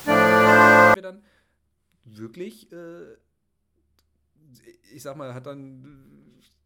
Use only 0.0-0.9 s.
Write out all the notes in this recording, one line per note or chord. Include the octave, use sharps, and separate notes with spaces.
A2 F3 A3 D4 D5
C5